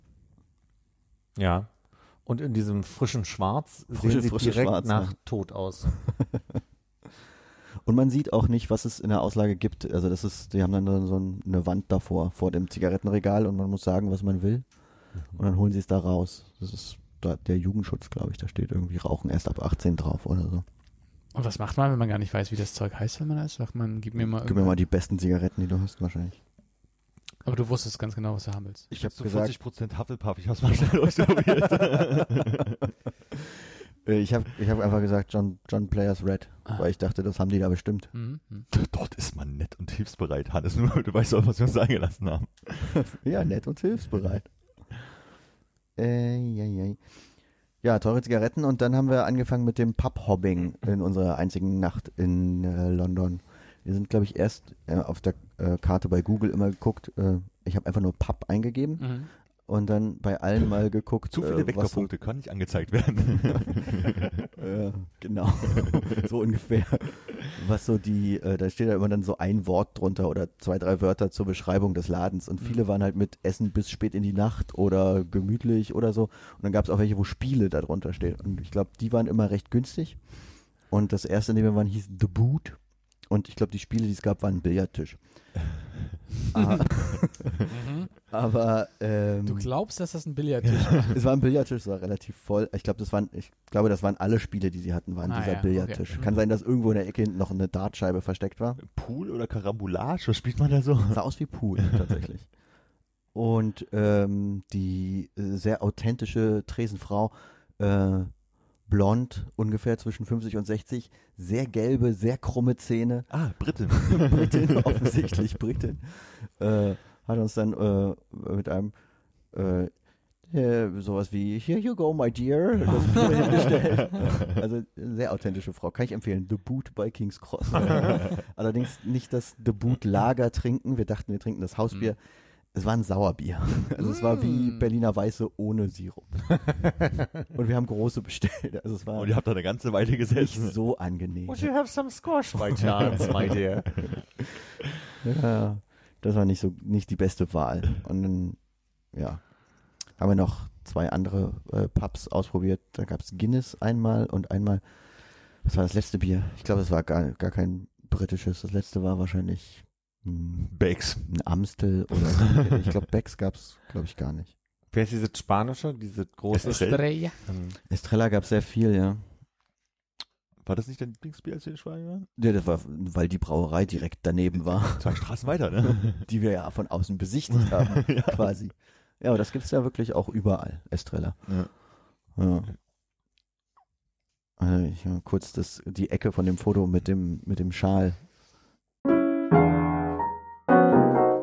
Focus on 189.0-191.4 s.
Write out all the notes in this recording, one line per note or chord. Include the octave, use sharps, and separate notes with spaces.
C#4 E4
E2 D3 F5
A#5
F3 B3 C#4 F#4 C5 C#5
C3 A#3 B3 D#4 F4 G4
D#4 F#4 A4 A#4 C5 D#5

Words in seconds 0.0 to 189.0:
Ja. Und in diesem frischen Schwarz Frische, sehen sie frische direkt Schwarz, nach ja. tot aus. Und man sieht auch nicht, was es in der Auslage gibt. Also das ist, die haben dann so ein- eine Wand davor, vor dem Zigarettenregal und man muss sagen, was man will. Und dann holen sie es da raus. Das ist da, der Jugendschutz, glaube ich. Da steht irgendwie Rauchen erst ab 18 drauf oder so. Und was macht man, wenn man gar nicht weiß, wie das Zeug heißt, wenn man das sagt? Man, gib mir mal. Gib mir mal die besten Zigaretten, die du hast, wahrscheinlich. Aber du wusstest ganz genau, was du haben willst. Ich habe So gesagt, 40% Hufflepuff, ich hab's mal schnell ausprobiert. äh, ich habe ich hab einfach gesagt John, John Players Red, Ah. weil ich dachte, das haben die da bestimmt. Mhm. mhm. Dort ist man nett und hilfsbereit, Hannes, nur du weißt auch, was wir uns eingelassen haben. Ja, nett und hilfsbereit. Äh, ja, ja. ja, teure Zigaretten und dann haben wir angefangen mit dem Pub-Hobbing in unserer einzigen Nacht in äh, London. Wir sind, glaube ich, erst äh, auf der äh, Karte bei Google immer geguckt. Äh, ich habe einfach nur Pub eingegeben Mhm. und dann bei allen mal geguckt. Zu viele äh, was so, Vektorpunkte können nicht angezeigt werden. äh, genau, so ungefähr. Was so die, äh, da steht ja immer dann so ein Wort drunter oder zwei, drei Wörter zur Beschreibung des Ladens und viele waren halt mit Essen bis spät in die Nacht oder gemütlich oder so. Und dann gab es auch welche, wo Spiele da drunter stehen. Und ich glaube, die waren immer recht günstig. Und das erste, in dem wir waren, hieß The Boot. Und ich glaube, die Spiele, die es gab, waren ein Billardtisch. Mhm. aber ähm, Du glaubst, dass das ein Billardtisch war? es war ein Billardtisch, es war relativ voll. Ich glaube, das waren, ich glaube, das waren alle Spiele, die sie hatten, waren Ah, dieser ja, Billardtisch. okay. Kann sein, dass irgendwo in der Ecke noch eine Dartscheibe versteckt war. Pool oder Karambolage, was spielt man da so? Sah aus wie Pool, tatsächlich. Und ähm, die äh, sehr authentische Tresenfrau, äh, blond, ungefähr zwischen 50 und 60, sehr gelbe, sehr krumme Zähne, Ah, Britin. Britin, offensichtlich Britin, äh, hat uns dann äh, mit einem äh, äh, sowas wie Here you go, my dear, das hingestellt. Also sehr authentische Frau, kann ich empfehlen. The Boot bei King's Cross. Allerdings nicht das The Boot Lager trinken. Wir dachten, wir trinken das Hausbier. Es war ein Sauerbier. Also es war wie Mm. Berliner Weiße ohne Sirup. Und wir haben große bestellt. Also es war Und ihr habt da eine ganze Weile nicht gesessen. so angenehm. Would you have some squash by chance, my dear? Ja, das war nicht so, nicht die beste Wahl. Und dann, ja, haben wir noch zwei andere äh, Pubs ausprobiert. Da gab's Guinness einmal und einmal, was war das letzte Bier? Ich glaube, es war gar, gar kein britisches. Das letzte war wahrscheinlich Bakes. ein Amstel oder ich glaube, Becks gab's, glaube ich, gar nicht. Wer ist diese spanische, diese große? Estrella. Estrella. Ähm, Estrella gab's sehr viel, ja. War das nicht dein Lieblingsbier, als wir in Spanien waren? Ja, das war, weil die Brauerei direkt daneben war, Zwei Straßen weiter, ne? die wir ja von außen besichtigt haben, quasi. Ja, aber das gibt's ja wirklich auch überall, Estrella. Ja. Ja. Also ich mal kurz das, die Ecke von dem Foto mit dem, mit dem Schal.